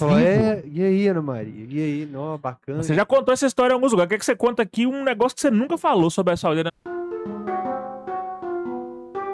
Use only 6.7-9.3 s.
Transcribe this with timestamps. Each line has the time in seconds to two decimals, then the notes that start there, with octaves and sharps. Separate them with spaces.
6.86 F4
7.11 A4
7.26 G#3
7.47 F#4
7.65 C4
8.07 F#4
8.42 F4
8.65 B3
9.15 G4